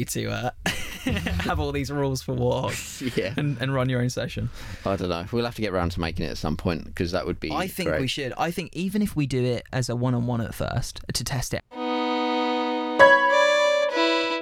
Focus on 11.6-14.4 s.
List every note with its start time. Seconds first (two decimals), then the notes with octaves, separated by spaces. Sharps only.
11.76 B3 D#4
12.99 C#5 B5 G#6
13.31 D5
13.91 E4 B4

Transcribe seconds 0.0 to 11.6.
to uh, have all these rules for Oh, yeah. and, and run your own session. I don't know. We'll have to get around to making it at some point because that would be. I think great. we should. I think even if we do it as a one-on-one at first to test it